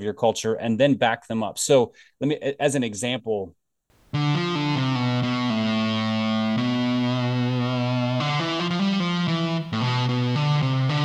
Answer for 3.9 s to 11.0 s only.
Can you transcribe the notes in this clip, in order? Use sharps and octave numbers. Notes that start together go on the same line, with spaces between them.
D3
F3
D3
C3
B2
B2
A2
B2
D3
E3
F3
F3
G3
F3
E3
A2
B2
B2
D3
C3
D3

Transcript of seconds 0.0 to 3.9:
your culture and then back them up. So let me, as an example,